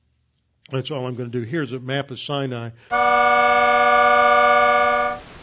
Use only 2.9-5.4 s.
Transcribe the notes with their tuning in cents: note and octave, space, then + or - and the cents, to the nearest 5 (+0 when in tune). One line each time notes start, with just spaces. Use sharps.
B3 -40 D5 +0 F#5 +0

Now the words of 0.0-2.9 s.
that's all I'm going to do. Here's a map of Sinai.